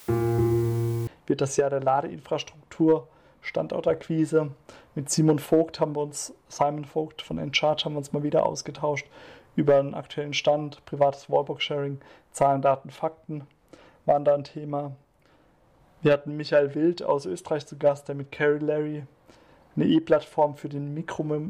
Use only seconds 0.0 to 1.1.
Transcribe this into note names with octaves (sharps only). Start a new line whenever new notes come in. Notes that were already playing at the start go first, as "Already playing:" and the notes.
A#2
A#2